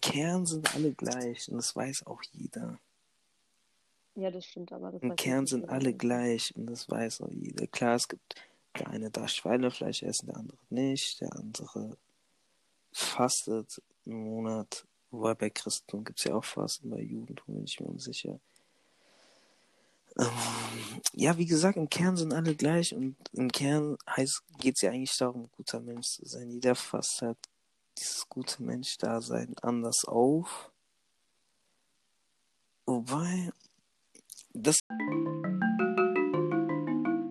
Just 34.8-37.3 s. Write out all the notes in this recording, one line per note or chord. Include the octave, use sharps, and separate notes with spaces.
A3
D4
D#3 E4
D#3
F#3
A3
G#3 F#4
G#3 F#4
D4 F#4
D#3 F4
G#3 E4
D#3 D4
B3 D#4
G#3 E4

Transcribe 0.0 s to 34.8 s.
Kern sind alle gleich und das weiß auch jeder. Ja, das stimmt, aber das Im Kern sind jeder. alle gleich und das weiß auch jeder. Klar, es gibt der eine darf Schweinefleisch essen, der andere nicht, der andere fastet einen Monat. Wobei bei Christentum gibt es ja auch Fasten, bei Judentum bin ich mir unsicher. Ähm, ja, wie gesagt, im Kern sind alle gleich und im Kern heißt, geht es ja eigentlich darum, ein guter Mensch zu sein. Jeder fasst halt dieses gute Mensch-Dasein anders auf. Wobei, das